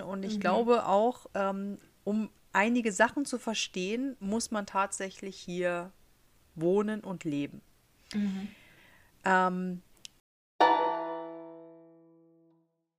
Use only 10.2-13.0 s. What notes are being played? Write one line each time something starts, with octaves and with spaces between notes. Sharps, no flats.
E3 B4 A5 A#5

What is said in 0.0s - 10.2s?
Und ich glaube auch, ähm, um einige Sachen zu verstehen, muss man tatsächlich hier wohnen und leben. Ähm,